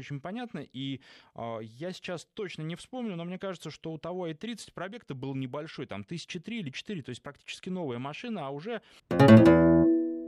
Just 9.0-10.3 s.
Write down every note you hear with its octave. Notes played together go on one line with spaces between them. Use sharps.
F2
C#3
A2
F2
E2